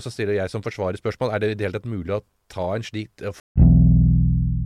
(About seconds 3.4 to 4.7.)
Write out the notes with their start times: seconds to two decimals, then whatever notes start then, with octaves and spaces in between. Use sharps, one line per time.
3.57 E1 B1 E2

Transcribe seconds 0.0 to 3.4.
Og så stiller jeg som forsvarer spørsmål er det i det hele tatt mulig å ta en slikt,